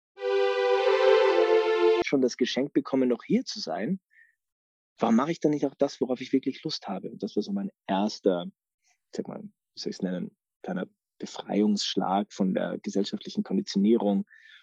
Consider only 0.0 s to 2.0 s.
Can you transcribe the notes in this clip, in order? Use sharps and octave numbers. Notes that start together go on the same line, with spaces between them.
G4 B4
A4 C5
F4 A4